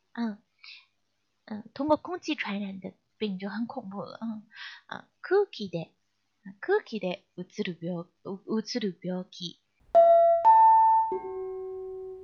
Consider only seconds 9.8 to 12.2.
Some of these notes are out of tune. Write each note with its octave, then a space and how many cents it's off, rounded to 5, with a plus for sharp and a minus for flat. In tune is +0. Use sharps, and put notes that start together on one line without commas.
E5 +45
A5 +20
F#4 +30